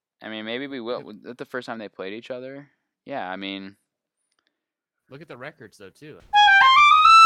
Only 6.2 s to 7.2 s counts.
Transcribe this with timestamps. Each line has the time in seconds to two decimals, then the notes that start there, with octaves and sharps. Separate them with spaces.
6.33 G#5
6.47 G5
6.61 C6
6.76 D6
6.91 D#6
7.05 E6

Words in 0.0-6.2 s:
I mean, maybe we will. Was that the first time they played each other? Yeah, I mean, Look at the records though, too.